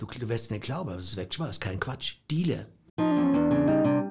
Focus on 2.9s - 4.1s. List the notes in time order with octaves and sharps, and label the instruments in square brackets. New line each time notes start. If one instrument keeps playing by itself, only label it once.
[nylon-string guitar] F3 [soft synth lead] D#4
[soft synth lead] D4
[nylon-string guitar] E2
[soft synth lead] C#4
[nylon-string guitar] E2 [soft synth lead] D4
[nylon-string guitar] C#3
[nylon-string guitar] G3 [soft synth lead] D#4
[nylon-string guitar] C3 [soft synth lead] D4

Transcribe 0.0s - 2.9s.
Du, du wirst es nicht glauben, aber es ist es ist kein Quatsch. Dealer.